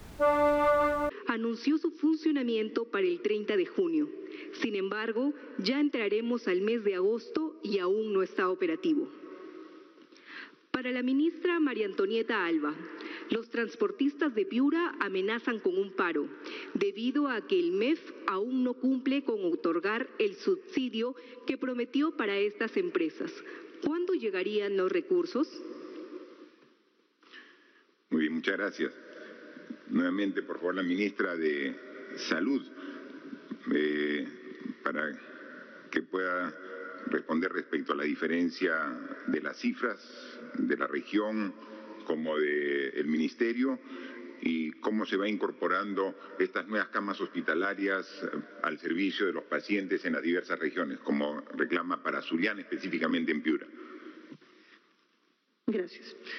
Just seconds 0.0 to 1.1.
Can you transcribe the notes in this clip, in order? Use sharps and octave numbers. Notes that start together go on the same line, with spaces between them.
D4